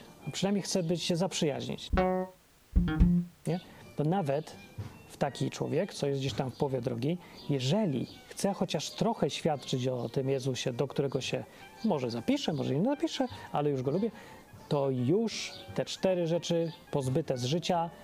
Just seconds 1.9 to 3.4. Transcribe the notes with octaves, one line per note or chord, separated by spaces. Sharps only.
F3
F#3
F3
D#3
F3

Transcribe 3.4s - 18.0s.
nie, to nawet w taki człowiek, co jest gdzieś tam w połowie drogi, jeżeli chce chociaż trochę świadczyć o tym Jezusie, do którego się może zapiszę, może nie zapiszę, ale już go lubię, to już te cztery rzeczy pozbyte z życia